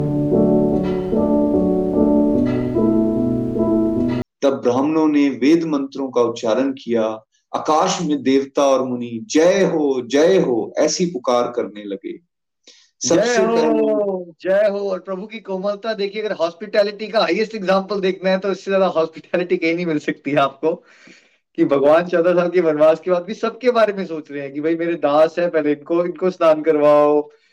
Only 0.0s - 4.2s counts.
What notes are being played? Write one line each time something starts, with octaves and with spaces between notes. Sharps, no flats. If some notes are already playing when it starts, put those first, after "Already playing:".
Already playing: D3 F#3 A3 D4
F#3 A3 D4
F#3
A3 D4
F#3
A3 D4
B2
A3 E4
B2
A3 E4
B2